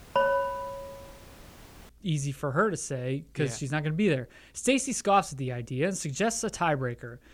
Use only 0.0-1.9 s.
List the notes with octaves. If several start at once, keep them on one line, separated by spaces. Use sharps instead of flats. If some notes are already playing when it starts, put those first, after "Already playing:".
C#5 B5